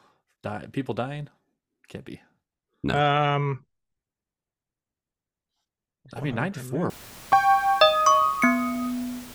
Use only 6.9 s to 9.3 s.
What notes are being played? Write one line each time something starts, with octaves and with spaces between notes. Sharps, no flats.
G5 C#6
D#5 D#6
C#6 D#6
B3 C#7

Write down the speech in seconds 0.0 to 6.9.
Die, people dying can't be. No. Um, I mean, ninety four.